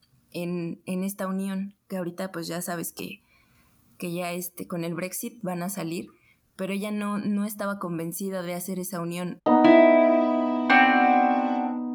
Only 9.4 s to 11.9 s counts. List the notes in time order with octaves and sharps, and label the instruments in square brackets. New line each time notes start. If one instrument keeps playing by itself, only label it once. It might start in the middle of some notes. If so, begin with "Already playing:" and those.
[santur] B3 D#4
[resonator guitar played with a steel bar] E4
[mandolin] C4 D4 F#4